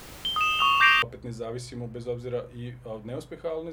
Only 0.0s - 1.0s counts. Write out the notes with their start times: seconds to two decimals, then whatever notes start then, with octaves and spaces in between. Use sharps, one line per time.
0.25 G7
0.36 D#6 E7
0.59 C#6 D#6 F7
0.80 D6 G6 A#6 C7 D7 F7